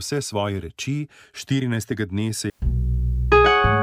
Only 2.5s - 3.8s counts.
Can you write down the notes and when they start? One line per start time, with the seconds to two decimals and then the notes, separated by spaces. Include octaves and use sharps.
2.62 B1 A#2
3.32 G#4
3.44 C#5 F#5
3.64 G#2 A3